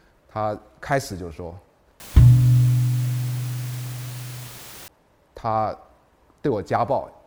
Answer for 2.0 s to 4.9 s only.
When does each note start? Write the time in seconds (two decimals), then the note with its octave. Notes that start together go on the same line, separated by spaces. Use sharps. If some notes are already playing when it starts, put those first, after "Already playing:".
2.16 B2 D3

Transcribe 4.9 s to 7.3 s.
他对我家暴，